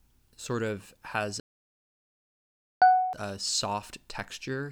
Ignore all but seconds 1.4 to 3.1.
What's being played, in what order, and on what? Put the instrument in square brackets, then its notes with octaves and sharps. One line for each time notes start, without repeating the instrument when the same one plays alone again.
[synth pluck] F#5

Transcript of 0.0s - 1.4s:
sort of has